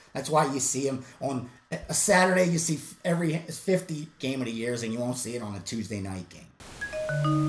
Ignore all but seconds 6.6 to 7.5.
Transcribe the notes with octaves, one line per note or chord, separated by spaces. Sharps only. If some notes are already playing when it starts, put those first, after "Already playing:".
G#6
D#5
D3
D#4